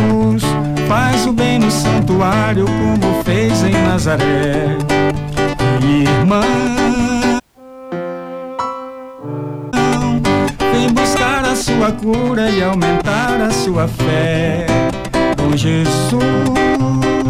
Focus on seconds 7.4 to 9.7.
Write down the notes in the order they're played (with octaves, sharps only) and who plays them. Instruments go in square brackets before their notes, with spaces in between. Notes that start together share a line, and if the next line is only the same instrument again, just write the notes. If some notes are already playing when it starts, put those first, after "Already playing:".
[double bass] C4
[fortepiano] F3
B5 C#6 E6
[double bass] B2 D3